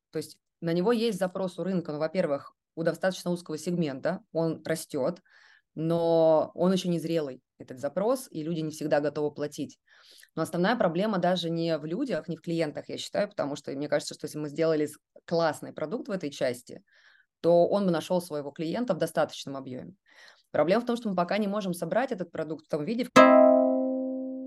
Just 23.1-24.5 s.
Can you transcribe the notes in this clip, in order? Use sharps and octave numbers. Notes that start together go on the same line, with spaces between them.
C4 E4 D#5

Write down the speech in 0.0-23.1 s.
То есть на него есть запрос у рынка. Ну, во-первых, у достаточно узкого сегмента он растет, но он еще не зрелый, этот запрос, и люди не всегда готовы платить. Но основная проблема даже не в людях, не в клиентах, я считаю, потому что мне кажется, что если мы сделали классный продукт в этой части, то он бы нашел своего клиента в достаточном объеме. Проблема в том, что мы пока не можем собрать этот продукт в том виде, в